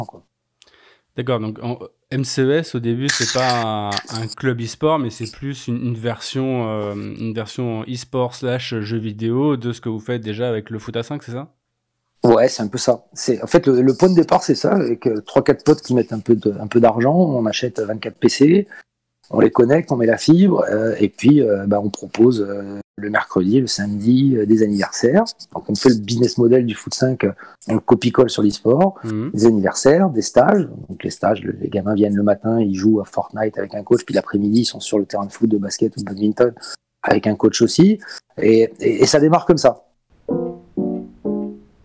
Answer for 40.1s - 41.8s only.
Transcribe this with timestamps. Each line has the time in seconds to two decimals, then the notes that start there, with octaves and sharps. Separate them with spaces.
40.29 F3 B3 F4 A#4
40.77 F#3 A#3 D4
41.24 G#3 D4 F4 G#4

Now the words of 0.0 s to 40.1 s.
Quoi. D'accord, donc MCES au début c'est pas un, club e-sport mais c'est plus une, version euh, une version e-sport slash jeu vidéo de ce que vous faites déjà avec le foot à 5 c'est ça? Ouais c'est un peu ça. C'est en fait le, point de départ c'est ça avec euh, trois quatre potes qui mettent un peu d'argent, on achète 24 PC, on les connecte, on met la fibre, euh, et puis euh, bah, on propose euh, le mercredi, le samedi des anniversaires. Donc on fait le business model du Foot 5, on le copie-colle sur l'e-sport, mhm. des anniversaires, des stages. Donc les stages, les gamins viennent le matin, ils jouent à Fortnite avec un coach, puis l'après-midi ils sont sur le terrain de foot, de basket ou de badminton avec un coach aussi. Et, et, ça démarre comme ça.